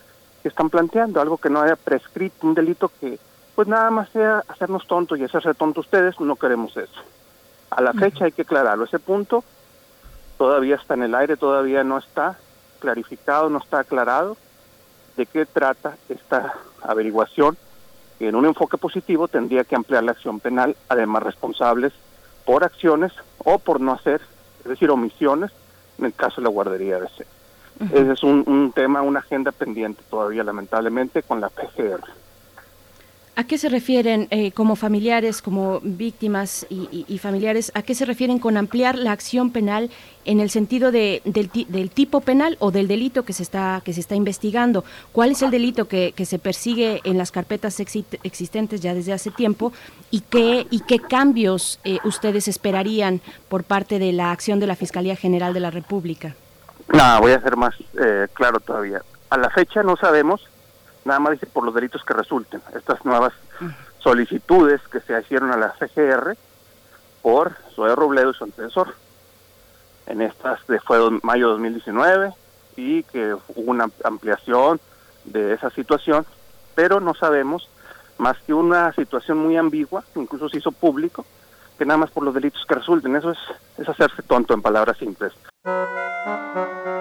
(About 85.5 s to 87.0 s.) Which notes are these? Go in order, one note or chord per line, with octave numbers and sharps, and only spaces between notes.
F#3 B4
F5
G#3 D4
F#3 F#4
F#3 F5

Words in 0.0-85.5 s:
que están planteando, algo que no haya prescrito, un delito que pues nada más sea hacernos tontos y hacerse tontos ustedes, no queremos eso. A la fecha hay que aclararlo, ese punto todavía está en el aire, todavía no está clarificado, no está aclarado de qué trata esta averiguación. En un enfoque positivo tendría que ampliar la acción penal a demás responsables por acciones o por no hacer, es decir, omisiones en el caso de la guardería de C. Ese es un, un tema, una agenda pendiente todavía, lamentablemente, con la PGR. ¿A qué se refieren eh, como familiares, como víctimas y, familiares, a qué se refieren con ampliar la acción penal en el sentido de, del, del, tipo penal o del delito que se está, que se está investigando? ¿Cuál es el delito que, que se persigue en las carpetas existentes ya desde hace tiempo y qué, y qué cambios eh, ustedes esperarían por parte de la acción de la Fiscalía General de la República? No, voy a ser más eh, claro todavía. A la fecha no sabemos nada más dice por los delitos que resulten. Estas nuevas solicitudes que se hicieron a la CGR por Zoe Robledo y su antecesor. En estas de fue mayo de 2019 y que hubo una ampliación de esa situación, pero no sabemos más que una situación muy ambigua, que incluso se hizo público, que nada más por los delitos que resulten. Eso es, es hacerse tonto en palabras simples,